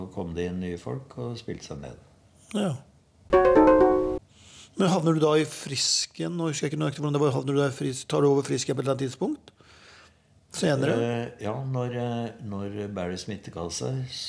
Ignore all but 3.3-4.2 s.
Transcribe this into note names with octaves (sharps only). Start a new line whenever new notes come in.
F#4 C#5
C5
D#4 A4
C5
F#4